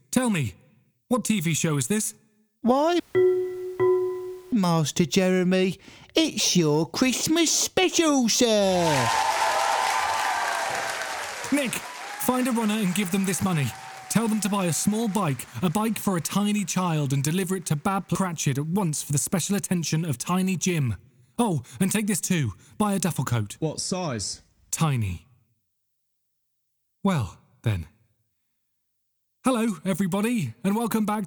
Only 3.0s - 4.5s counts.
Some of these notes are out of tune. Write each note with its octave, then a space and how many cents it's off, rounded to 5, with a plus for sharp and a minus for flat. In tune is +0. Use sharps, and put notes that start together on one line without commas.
F#4 -15
F#4 -15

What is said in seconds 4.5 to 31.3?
Master Jeremy, it's your Christmas special, sir. Nick, find a runner and give them this money. Tell them to buy a small bike, a bike for a tiny child, and deliver it to Bob Cratchit at once for the special attention of Tiny Jim. Oh, and take this too. Buy a duffel coat. What size? Tiny. Well, then. Hello, everybody, and welcome back